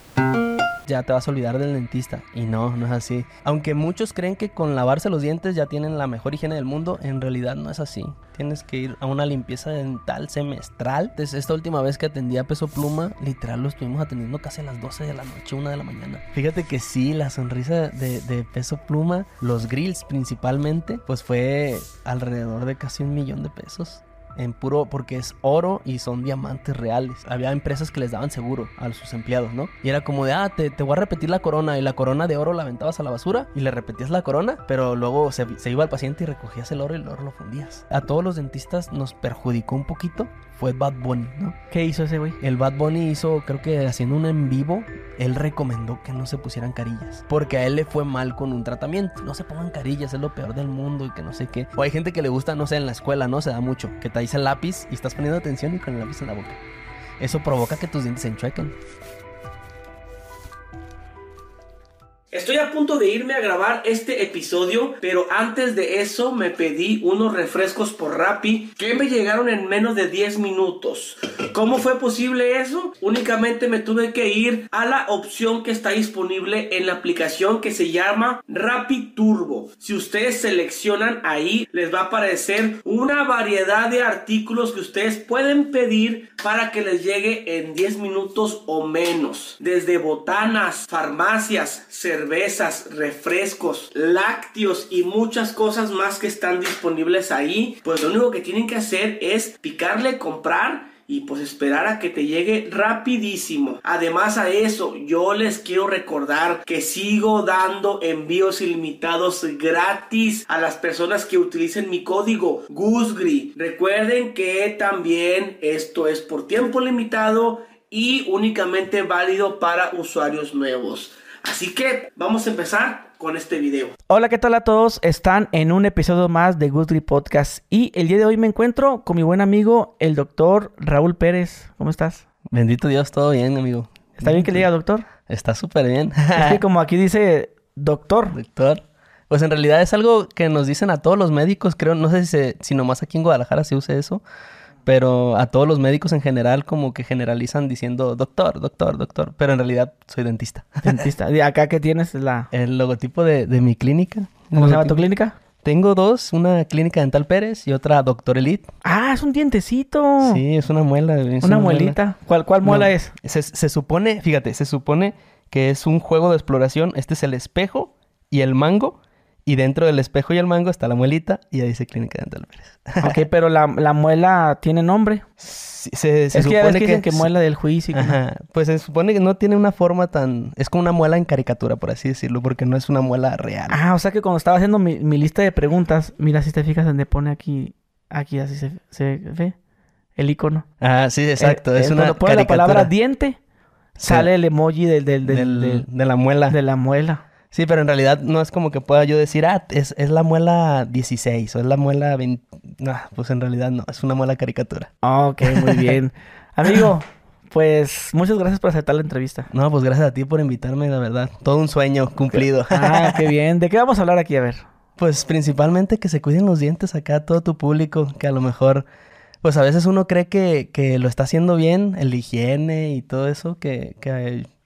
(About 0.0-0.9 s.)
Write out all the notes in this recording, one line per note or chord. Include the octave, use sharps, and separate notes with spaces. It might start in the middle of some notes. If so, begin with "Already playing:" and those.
C3
A#3
F5